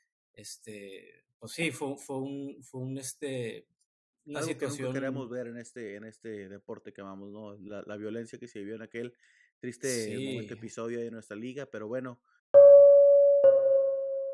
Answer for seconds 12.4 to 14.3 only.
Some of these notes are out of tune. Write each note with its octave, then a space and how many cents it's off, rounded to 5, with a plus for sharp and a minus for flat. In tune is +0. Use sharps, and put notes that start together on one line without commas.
C#5 +35
C#5 -35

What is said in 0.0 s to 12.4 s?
este, pues sí, fue, fue un, fue un, este, una situación. Que queremos ver en este, en este deporte que amamos, ¿no? La, la violencia que se vivió en aquel triste momento, episodio de nuestra liga, pero bueno,